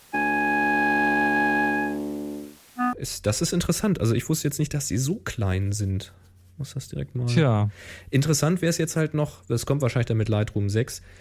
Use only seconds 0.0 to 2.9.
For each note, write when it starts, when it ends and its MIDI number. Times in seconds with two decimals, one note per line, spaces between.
0.14 2.51 38
0.14 1.94 80
2.78 2.90 59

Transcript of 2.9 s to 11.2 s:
Ist, das ist interessant. Also ich wusste jetzt nicht, dass die so klein sind. Muss das direkt mal. Tja, Interessant wäre es jetzt halt noch, das kommt wahrscheinlich dann mit Lightroom 6,